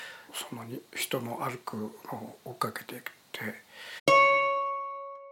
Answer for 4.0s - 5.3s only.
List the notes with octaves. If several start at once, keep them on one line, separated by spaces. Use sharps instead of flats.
C#5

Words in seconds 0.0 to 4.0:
その人の歩くのを追っかけていく。て、